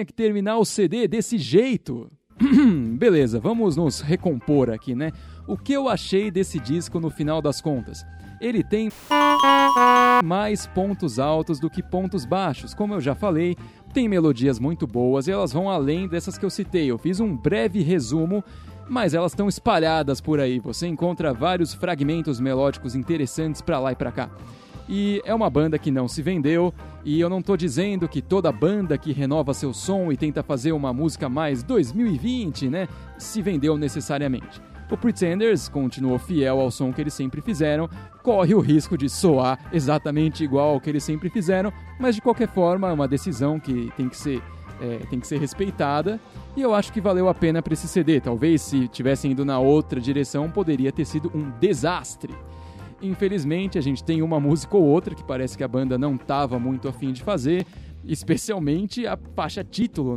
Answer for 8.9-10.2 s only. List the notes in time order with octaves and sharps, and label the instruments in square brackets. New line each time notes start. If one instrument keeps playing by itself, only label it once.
[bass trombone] D4 [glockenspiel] B5
[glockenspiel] C#6
B5
[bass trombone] C#4 [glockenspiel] C#6
[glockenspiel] B5
C#6
B5
[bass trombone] B3 [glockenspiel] C#6
[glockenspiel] B5
C#6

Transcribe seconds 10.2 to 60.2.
mais pontos altos do que pontos baixos, como eu já falei, tem melodias muito boas e elas vão além dessas que eu citei. Eu fiz um breve resumo, mas elas estão espalhadas por aí. Você encontra vários fragmentos melódicos interessantes para lá e para cá. E é uma banda que não se vendeu, e eu não tô dizendo que toda banda que renova seu som e tenta fazer uma música mais 2020, né, se vendeu necessariamente. O Pretenders continuou fiel ao som que eles sempre fizeram, corre o risco de soar exatamente igual ao que eles sempre fizeram, mas de qualquer forma é uma decisão que tem que ser, é, tem que ser respeitada. E eu acho que valeu a pena para esse CD. Talvez se tivessem ido na outra direção, poderia ter sido um desastre. Infelizmente, a gente tem uma música ou outra que parece que a banda não estava muito afim de fazer, especialmente a faixa título,